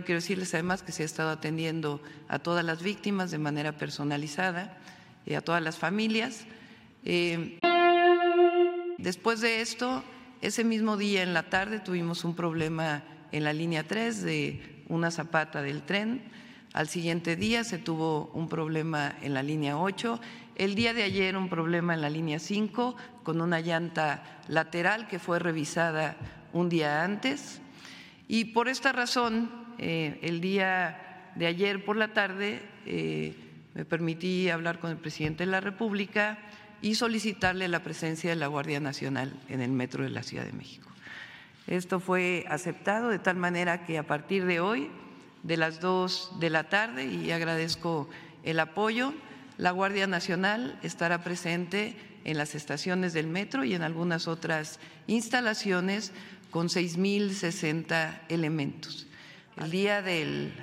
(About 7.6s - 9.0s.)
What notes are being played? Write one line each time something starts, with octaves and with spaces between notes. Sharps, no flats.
F4